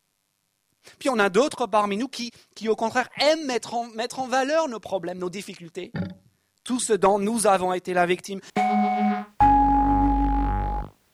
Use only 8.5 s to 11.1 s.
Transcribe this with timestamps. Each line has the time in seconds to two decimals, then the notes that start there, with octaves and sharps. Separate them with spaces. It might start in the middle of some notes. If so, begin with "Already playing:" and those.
8.57 G#3 F#5
9.40 G1 C#4 G#5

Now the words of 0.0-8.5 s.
Puis on a d'autres parmi nous qui, qui, au contraire, aiment mettre en, mettre en valeur nos problèmes, nos difficultés tout ce dont nous avons été la victime.